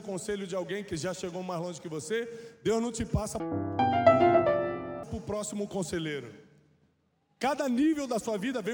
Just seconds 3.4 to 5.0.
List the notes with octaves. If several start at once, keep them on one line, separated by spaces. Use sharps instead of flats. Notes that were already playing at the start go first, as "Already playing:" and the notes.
Already playing: E3
G2
B2 G5
F5
C2 E5
F4 F5
F3 E5
D5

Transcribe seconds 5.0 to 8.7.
para o próximo conselheiro. Cada nível da sua vida vem